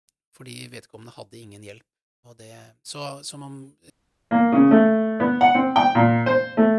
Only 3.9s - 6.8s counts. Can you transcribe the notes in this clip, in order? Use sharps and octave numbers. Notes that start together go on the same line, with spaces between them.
A#3
C#3
A3
B3
F#5
C4
G5
A#2
C5
A3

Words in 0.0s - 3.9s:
fordi vedkommende hadde ingen hjelp. Og det, så som om